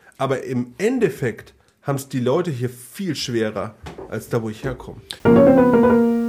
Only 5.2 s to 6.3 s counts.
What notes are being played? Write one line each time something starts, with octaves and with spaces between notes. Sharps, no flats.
C#3 F3 A#3 A#4
C#4 C#5
C4 C5
B3 B4
A#3 A#4
B4
A#3 A#4